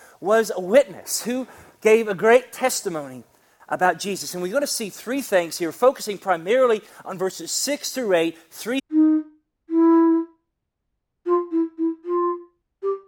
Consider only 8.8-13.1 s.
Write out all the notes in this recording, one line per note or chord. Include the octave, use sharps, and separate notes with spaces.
D#4
E4
F4
E4
E4
F4
G4